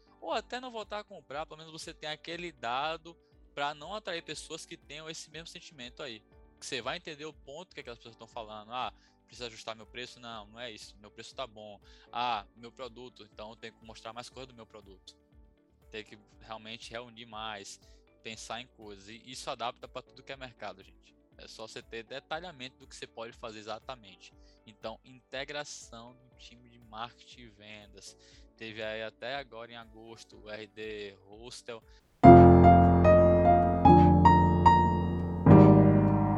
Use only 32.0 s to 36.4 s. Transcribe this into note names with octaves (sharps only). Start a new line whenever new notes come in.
F1 F2 C3 F3 F5
F5
D#5
F5
F1 F2 D3 G#5
A#5
A#5
G#1 G#2 G3